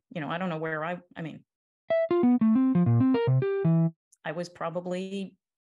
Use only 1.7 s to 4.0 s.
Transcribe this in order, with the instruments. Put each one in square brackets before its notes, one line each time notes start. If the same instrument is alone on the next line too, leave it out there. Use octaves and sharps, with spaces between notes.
[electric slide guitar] E5
F4
B3
A3
C4
F3
A#2
C4
A#4
C3
G4
E3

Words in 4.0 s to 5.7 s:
I was probably